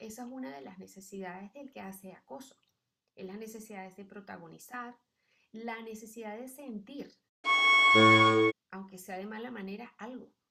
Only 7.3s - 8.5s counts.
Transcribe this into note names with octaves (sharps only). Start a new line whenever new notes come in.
C#6
A2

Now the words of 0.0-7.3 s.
Esa es una de las necesidades del que hace acoso. Es la necesidad de protagonizar, la necesidad de sentir,